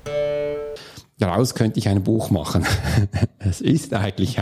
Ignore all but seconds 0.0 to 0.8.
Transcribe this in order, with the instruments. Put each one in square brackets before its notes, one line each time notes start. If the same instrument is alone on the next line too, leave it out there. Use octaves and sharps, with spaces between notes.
[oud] D3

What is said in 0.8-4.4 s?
Daraus könnte ich ein Buch machen. es ist eigentlich